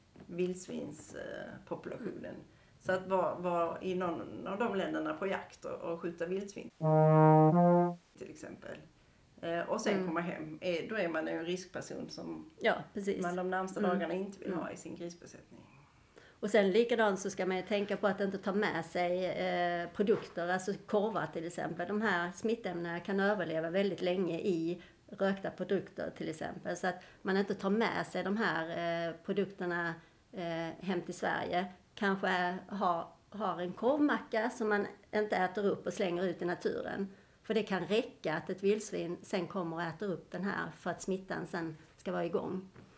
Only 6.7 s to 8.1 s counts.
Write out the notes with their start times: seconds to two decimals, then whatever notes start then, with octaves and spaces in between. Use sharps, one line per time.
6.83 D#3
7.52 F3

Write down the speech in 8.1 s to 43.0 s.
till exempel eh, och sen Mm. komma hem, är, då är man en riskperson som Ja, man de närmsta Mm. dagarna inte vill Mm. ha i sin grisbesättning. Och sen likadant så ska man ju tänka på att inte ta med sig eh, produkter, alltså korvar till exempel. De här smittämnena kan överleva väldigt länge i rökta produkter till exempel. Så att man inte tar med sig de här eh, produkterna eh, hem till Sverige. Kanske har, har en korvmacka som man inte äter upp och slänger ut i naturen. För det kan räcka att ett vildsvin sen kommer och äter upp den här för att smittan sen ska vara igång.